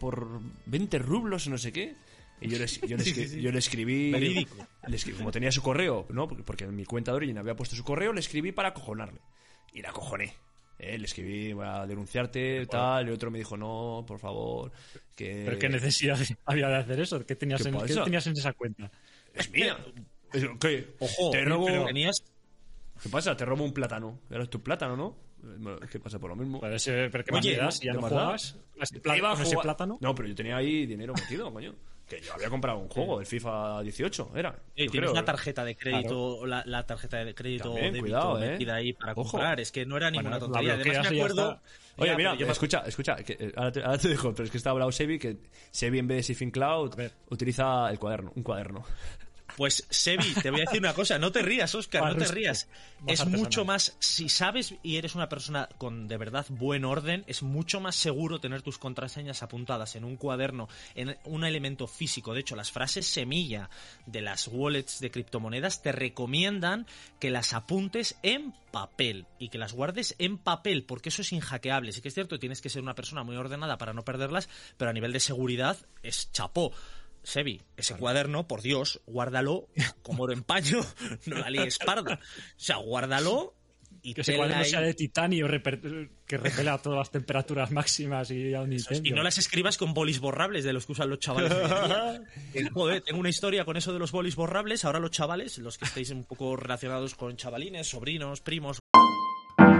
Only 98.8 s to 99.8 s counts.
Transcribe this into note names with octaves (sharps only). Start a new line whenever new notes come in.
C6
E2 G2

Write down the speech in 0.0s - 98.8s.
por 20 rublos o no sé qué. Y yo le, yo le yo le escribí. Le como tenía su correo, ¿no? Porque, en mi cuenta de Origin había puesto su correo, le escribí para acojonarle. Y la acojoné. Eh, le escribí voy a denunciarte, tal. Y otro me dijo, no, por favor. Que... ¿Pero qué necesidad había de hacer eso? ¿Qué tenías, ¿Qué en, tenías en esa cuenta? Es mía. Es- ¿Qué? Ojo, te robo. pero tenías ¿Qué pasa? Te robo un plátano. Era tu plátano, ¿no? Eh, ¿Qué pasa por lo mismo? Ser, pero ¿qué Oye, más le das ya ¿qué no juegas? ¿Ese plátano? No, pero yo tenía ahí dinero metido, coño. Que yo había comprado un juego, el FIFA 18, era. Eh, tienes creo. una tarjeta de crédito, la, la tarjeta de crédito También, débito cuidado, eh. metida ahí para Ojo. comprar. Es que no era ninguna Bueno, tontería. Además me acuerdo. Oye, Ya, mira, pero yo me- escucha, escucha, que, eh, ahora, te, ahora te dejo, pero es que está hablado Sebi, que Sebi en vez de Sifin Cloud utiliza el cuaderno, un cuaderno. Pues, Sebi, te voy a decir una cosa. No te rías, Oscar, no te Barrusco. rías. Más Es artesanal. mucho más. Si sabes y eres una persona con de verdad buen orden, es mucho más seguro tener tus contraseñas apuntadas en un cuaderno, en un elemento físico. De hecho, las frases semilla de las wallets de criptomonedas te recomiendan que las apuntes en papel y que las guardes en papel, porque eso es inhackeable. Sí que es cierto, tienes que ser una persona muy ordenada para no perderlas, pero a nivel de seguridad es chapó. Sebi, ese cuaderno, por Dios, guárdalo como oro en paño, no la líes parda. O sea, guárdalo y Que ese cuaderno ahí. sea de titanio que repela todas las temperaturas máximas y a un Y no las escribas con bolis borrables de los que usan los chavales. Joder, tengo una historia con eso de los bolis borrables. Ahora los chavales, los que estéis un poco relacionados con chavalines, sobrinos, primos